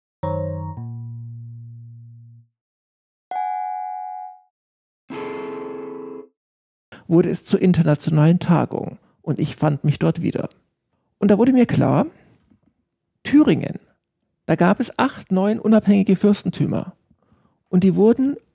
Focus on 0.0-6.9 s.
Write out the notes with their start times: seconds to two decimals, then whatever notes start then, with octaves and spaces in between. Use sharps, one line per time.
0.23 F#2 D#3 C5 C#5 A#5
0.77 A#2
3.31 F#5 G#5
5.10 C4 E4 G#4 A4